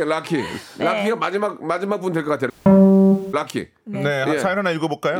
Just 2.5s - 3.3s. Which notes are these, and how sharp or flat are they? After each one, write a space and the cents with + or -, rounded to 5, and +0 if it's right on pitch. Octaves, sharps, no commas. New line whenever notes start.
G3 -25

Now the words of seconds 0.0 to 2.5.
럭키. 럭키가 마지막 마지막 분 될 것 같아요.